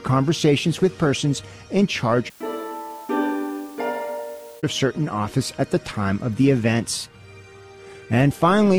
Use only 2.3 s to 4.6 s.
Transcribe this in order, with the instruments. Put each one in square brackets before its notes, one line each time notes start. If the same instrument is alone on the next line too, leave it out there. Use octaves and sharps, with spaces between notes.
[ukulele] E4 A4 D5
D4 G4 B4 D5
A#4 D5 F5 A#5